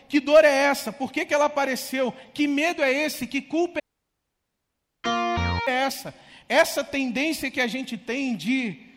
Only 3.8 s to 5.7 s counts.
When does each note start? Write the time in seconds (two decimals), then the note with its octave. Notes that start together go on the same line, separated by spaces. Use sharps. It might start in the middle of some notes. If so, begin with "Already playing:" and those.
5.05 A#3 F4
5.37 F2 A#4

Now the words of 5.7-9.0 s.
é essa. Essa tendência que a gente tem de,